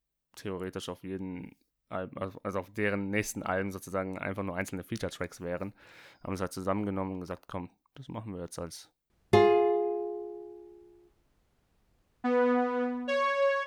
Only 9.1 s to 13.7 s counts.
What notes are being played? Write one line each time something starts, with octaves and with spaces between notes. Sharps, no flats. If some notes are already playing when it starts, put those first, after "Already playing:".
F4 G#4
B3
C#5